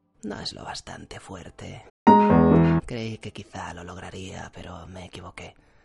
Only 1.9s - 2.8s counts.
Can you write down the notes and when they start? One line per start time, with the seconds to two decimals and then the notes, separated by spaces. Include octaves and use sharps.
2.07 G#3 A#5
2.30 E2
2.51 E3